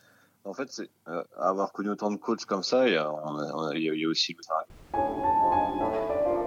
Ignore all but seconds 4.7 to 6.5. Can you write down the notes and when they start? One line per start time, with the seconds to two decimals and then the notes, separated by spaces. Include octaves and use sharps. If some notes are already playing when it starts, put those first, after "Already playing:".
4.94 A2 G#5
5.23 A5
5.37 F3 G#3
5.52 G#5
5.80 A2 E5
6.10 D5
6.24 F3 A#3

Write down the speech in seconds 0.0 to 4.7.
En fait, c'est euh, avoir connu autant de coachs comme ça, il y a, il y a, aussi